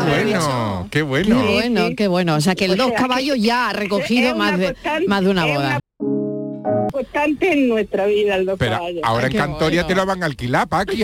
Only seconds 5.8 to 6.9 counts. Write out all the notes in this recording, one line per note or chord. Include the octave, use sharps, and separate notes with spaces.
C#3 G#3 D#4
A#2 G#3 D#4 D#5 F#5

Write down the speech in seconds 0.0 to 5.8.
bueno, qué Qué bueno. bueno, qué bueno. O sea que el O dos sea, caballos ya ha recogido más de, más de una Es una boda.